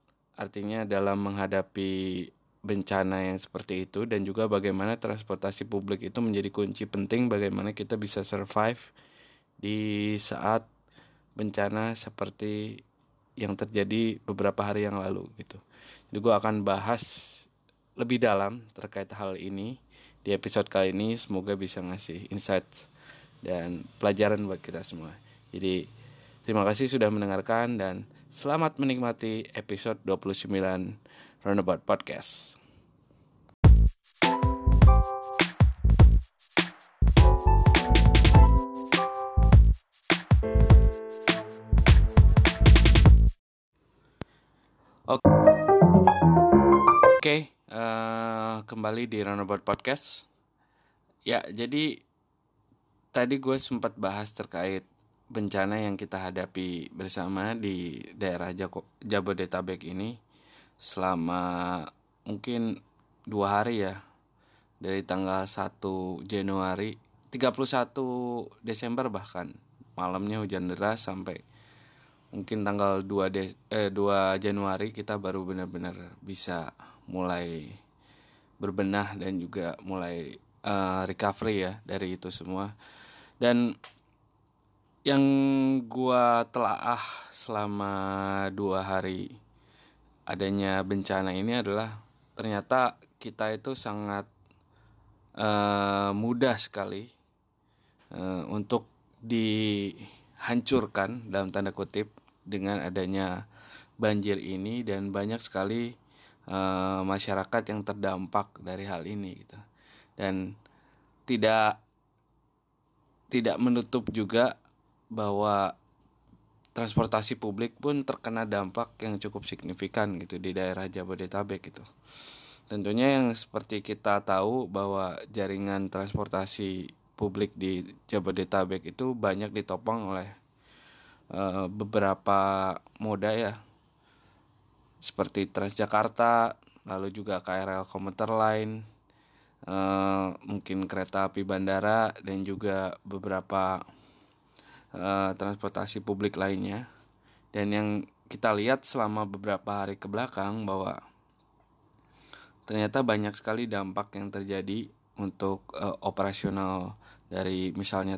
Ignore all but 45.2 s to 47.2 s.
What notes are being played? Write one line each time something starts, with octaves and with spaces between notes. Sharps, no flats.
G#1
D#5
G4
F2
F#2
G#5
E2
F4
C#2
C6
D6
C5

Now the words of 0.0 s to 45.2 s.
artinya dalam menghadapi bencana yang seperti itu dan juga bagaimana transportasi publik itu menjadi kunci penting bagaimana kita bisa survive di saat bencana seperti yang terjadi beberapa hari yang lalu gitu. Jadi gue akan bahas lebih dalam terkait hal ini di episode kali ini semoga bisa ngasih insight dan pelajaran buat kita semua. Jadi terima kasih sudah mendengarkan dan selamat menikmati episode 29 Roundabout Podcast. Oke,